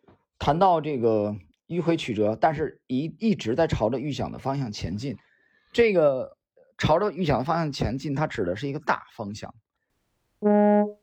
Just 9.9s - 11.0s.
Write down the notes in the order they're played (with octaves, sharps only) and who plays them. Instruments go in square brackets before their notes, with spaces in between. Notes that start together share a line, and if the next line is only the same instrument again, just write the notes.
[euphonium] G#3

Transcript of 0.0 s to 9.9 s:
谈到这个迂回曲折，但是一一直在朝着预想的方向前进。这个朝着预想的方向前进，它指的是一个大方向